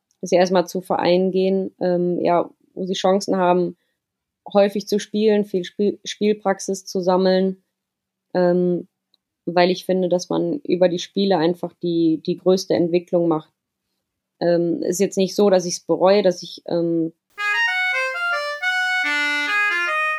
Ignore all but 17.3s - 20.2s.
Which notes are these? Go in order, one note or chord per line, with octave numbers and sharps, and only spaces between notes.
G#4
A#5
F#5
C5
F5
D5
F#5
D4
G#4
F4
D#5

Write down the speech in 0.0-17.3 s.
dass sie erstmal zu Vereinen gehen, ähm, ja, wo sie Chancen haben, häufig zu spielen, viel Spiel Spielpraxis zu sammeln, ähm, weil ich finde, dass man über die Spiele einfach die, die größte Entwicklung macht. Ähm, ist jetzt nicht so, dass ich es bereue, dass ich ähm,